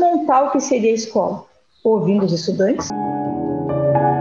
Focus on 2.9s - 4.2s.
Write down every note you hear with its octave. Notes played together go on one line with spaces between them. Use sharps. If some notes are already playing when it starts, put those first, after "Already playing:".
Already playing: C#3 G#3 D4 F#5 G#5
D4
E2
C#3
C#3 D5
E2 G#5
F#5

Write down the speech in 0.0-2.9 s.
montar o que seria a escola, ouvindo os estudantes